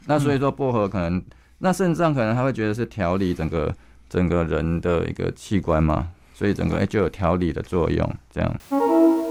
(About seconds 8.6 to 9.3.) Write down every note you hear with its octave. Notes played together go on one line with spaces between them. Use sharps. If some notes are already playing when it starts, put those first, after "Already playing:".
C#4
A#4
E4